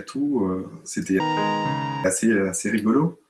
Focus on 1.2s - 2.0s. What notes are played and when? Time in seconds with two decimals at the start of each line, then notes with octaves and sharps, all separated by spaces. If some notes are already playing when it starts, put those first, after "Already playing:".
Already playing: D#3 B3 A#5
1.37 G#3
1.65 C#3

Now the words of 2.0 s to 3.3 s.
assez, assez rigolo.